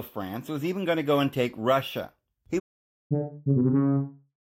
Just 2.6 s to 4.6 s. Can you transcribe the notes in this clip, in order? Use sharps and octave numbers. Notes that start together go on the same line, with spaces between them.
D3
C#3
B2
C3
C#3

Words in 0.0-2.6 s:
of France, was even going to go and take Russia. He